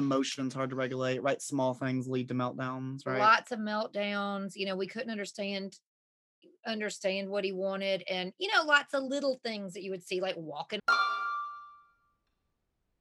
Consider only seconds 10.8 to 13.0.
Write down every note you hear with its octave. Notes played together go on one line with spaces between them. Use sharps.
D6 D#6 F6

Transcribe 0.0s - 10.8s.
Emotions hard to regulate, right? Small things lead to meltdowns, right? lots of meltdowns you know we couldn't understand understand what he wanted and you know lots of little things that you would see like walking